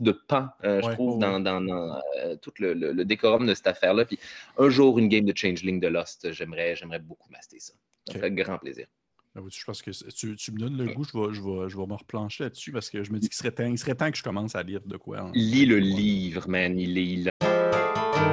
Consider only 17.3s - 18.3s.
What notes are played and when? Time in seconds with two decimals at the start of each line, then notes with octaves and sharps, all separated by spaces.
17.41 F3 G#3 E4 G4
17.72 A3 E4 G#4 D5 F5 F#5
17.95 A3 B5
18.13 G2 D#3 A#4 D5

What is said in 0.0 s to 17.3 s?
de Pan, euh, je trouve, dans, euh, tout le, décorum de cette affaire-là. Puis un jour, une game de Changeling de Lost, j'aimerais, j'aimerais beaucoup master ça. Ça me ferait grand plaisir. Ben je pense que tu, me donnes le goût, je vais, je vais, je vais me replancher là-dessus parce que je me dis qu'il serait temps, il serait temps que je commence à lire de quoi. Lis le livre, man. Il, il,